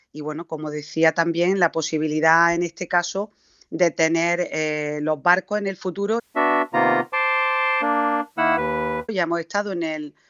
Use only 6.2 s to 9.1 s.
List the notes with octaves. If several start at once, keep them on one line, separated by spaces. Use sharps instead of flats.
B3 D4 F#4 E5
C3 D#3 A#3 B3 F4 A#5
C5 A5 C6 D6
A#3 D4
D#3 A#3 E4 F#5 E6
D#2 B4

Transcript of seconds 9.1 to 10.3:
Ya hemos estado en el